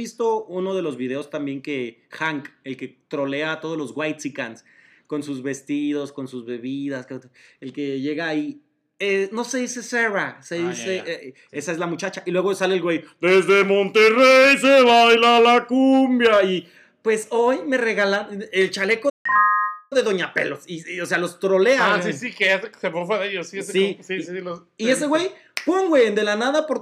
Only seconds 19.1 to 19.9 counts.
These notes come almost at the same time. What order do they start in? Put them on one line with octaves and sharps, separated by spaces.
A#6 C6 G#6 D#6